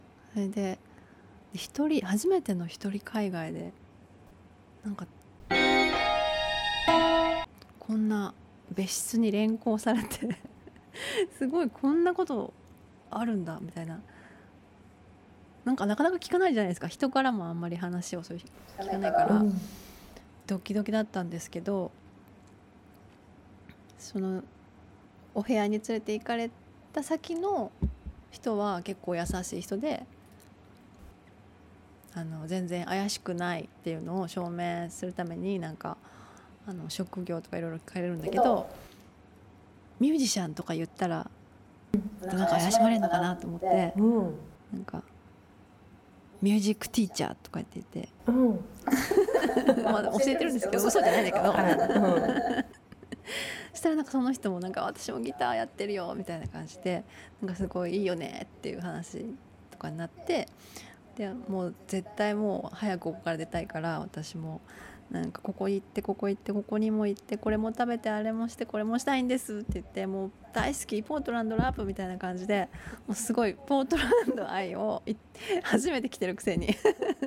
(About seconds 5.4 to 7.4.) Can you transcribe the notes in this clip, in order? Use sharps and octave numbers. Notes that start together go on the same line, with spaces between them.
C4 D#4 F4 G4 C#7
D#5 F5 G#5 A#5 D#6
E4 F5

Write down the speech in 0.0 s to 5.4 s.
それで一人初めての一人海外でなんか